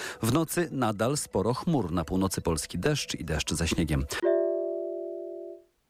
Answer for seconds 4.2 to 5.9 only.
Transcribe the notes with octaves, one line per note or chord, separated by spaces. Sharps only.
F4 G4 D5 E5